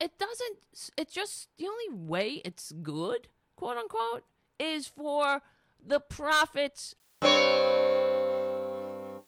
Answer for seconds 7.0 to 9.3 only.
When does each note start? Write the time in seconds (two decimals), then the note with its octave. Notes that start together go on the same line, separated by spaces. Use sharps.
7.22 G2 C4 C#5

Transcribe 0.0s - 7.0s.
it doesn't. It just the only way it's good, quote unquote, is for the profits